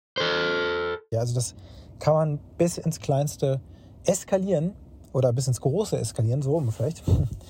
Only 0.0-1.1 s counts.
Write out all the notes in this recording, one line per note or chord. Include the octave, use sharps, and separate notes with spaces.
A4 C5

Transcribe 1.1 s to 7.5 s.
Ja, also das kann man bis ins Kleinste eskalieren oder bis ins Große eskalieren, so rum vielleicht.